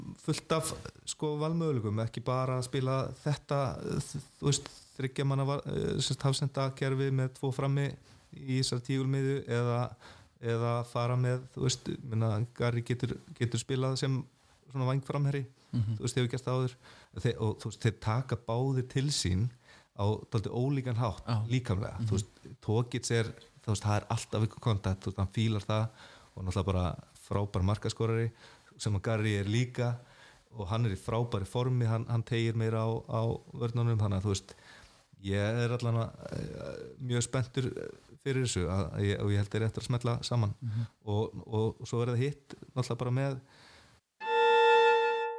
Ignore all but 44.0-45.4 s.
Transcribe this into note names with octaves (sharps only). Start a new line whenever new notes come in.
A#4 A5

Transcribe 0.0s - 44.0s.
fullt af sko valmöguleikum, ekki bara að spila þetta, þú veist, þryggja manna uh, hafsenda kerfi með tvo frammi í þessar tígulmiðu eða, eða fara með þú veist, minna, Gary getur, getur spilað sem svona vangframherri þú veist, hefur gert áður. Þeir, og þú veist, þeir taka báðir til sín á dálítið ólíkan hátt Já. líkamlega, þú veist, Tókits er þú veist, það er alltaf ykkur kontakt þú veist, hann fílar það og náttúrulega bara frábær markaskorari sem að Gary er líka og hann er í frábæri formi, hann, hann tegir meira á, á vörnunum, þannig að þú veist ég er allan að eh, mjög spenntur fyrir þessu að, að ég, og ég held þeir eftir að smetla saman. Og, og, og svo er það hitt náttúrulega bara með